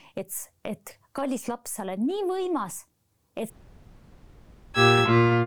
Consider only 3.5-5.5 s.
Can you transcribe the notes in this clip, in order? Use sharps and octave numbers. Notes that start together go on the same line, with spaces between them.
A#2 G4 E6 G#6
A#2 F4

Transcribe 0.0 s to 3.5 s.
et, et kallis laps, sa oled nii võimas, et